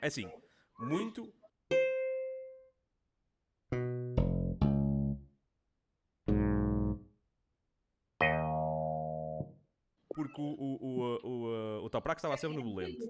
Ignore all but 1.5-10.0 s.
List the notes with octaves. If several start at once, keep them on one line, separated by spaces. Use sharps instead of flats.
C5
B2
F1
C#2
B1 G#2
D#2 D#5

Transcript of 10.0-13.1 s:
porque o, o, o, o, o Toprak estava a ser benevolente.